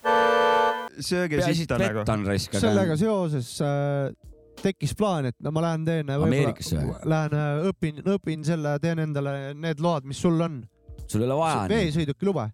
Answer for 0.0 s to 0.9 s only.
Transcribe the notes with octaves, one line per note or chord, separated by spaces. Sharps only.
A#3 A4 B4 D5 A5 G6